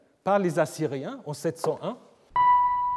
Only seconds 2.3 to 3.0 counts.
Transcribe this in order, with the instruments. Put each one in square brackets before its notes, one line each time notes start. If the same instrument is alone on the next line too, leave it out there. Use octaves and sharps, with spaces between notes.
[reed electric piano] B5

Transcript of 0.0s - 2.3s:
par les Assyriens en 701